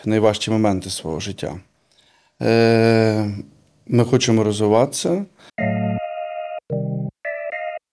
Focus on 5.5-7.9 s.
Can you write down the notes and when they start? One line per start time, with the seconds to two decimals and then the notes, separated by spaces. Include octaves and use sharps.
5.58 A2 F#3 A3 D#5 F5
6.70 C3 D#3 G3
7.25 D5 E5
7.52 D#5 F5